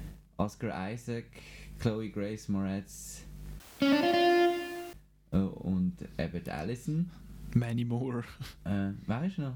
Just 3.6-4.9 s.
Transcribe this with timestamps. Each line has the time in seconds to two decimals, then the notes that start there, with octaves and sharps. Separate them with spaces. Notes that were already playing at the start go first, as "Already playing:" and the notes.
3.82 C#4
3.92 D4
4.03 F4
4.13 F4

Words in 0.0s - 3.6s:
Oscar Isaac, Chloe Grace Moretz